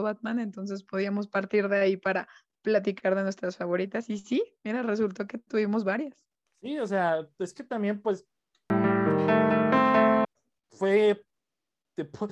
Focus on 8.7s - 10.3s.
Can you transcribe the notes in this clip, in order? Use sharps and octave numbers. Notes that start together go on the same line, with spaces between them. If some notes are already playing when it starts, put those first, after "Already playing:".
Already playing: A2 G3
G3
D#3
A3
A3
C4
A3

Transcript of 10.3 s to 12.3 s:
fue, te